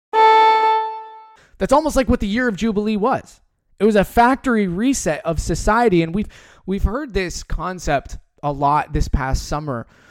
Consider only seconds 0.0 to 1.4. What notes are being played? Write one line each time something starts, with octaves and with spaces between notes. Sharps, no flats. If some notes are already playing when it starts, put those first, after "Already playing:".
A4